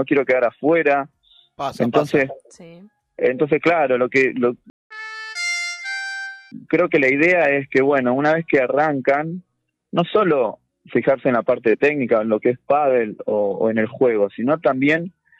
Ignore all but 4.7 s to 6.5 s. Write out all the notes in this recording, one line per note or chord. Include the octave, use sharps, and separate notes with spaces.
A4
F5
G5